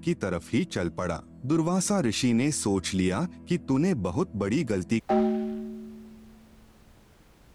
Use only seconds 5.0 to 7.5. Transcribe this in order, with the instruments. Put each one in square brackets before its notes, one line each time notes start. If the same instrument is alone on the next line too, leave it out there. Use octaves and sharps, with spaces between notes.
[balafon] A3 F#4 D#5 G5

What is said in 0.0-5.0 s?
की तरफ़ ही चल पड़ा। दुर्वासा ऋषि ने सोच लिया कि तूने बहुत बड़ी गलती